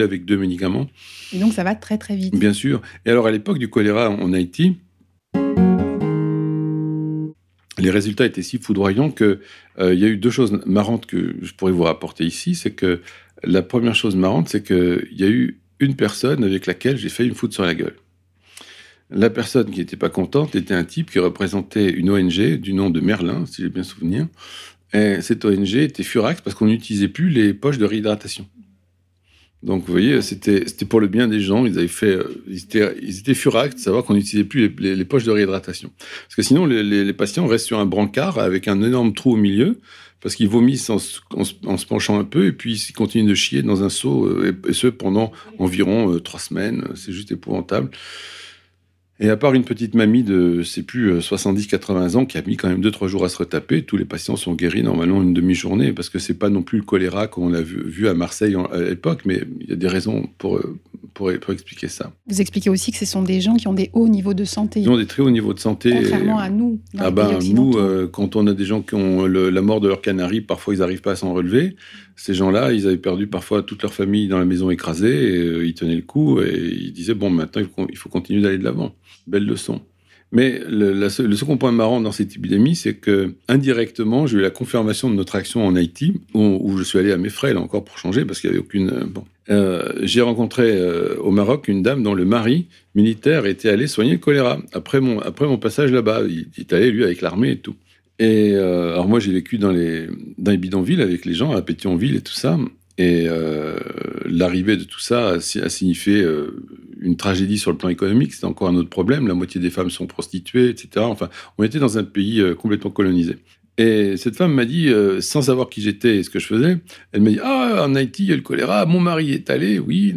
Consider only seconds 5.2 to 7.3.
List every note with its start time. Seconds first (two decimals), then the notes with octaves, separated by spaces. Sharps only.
5.34 G#3 C#4
5.57 F#3 A#3
5.78 G#3 C#4
6.00 D#3 G#3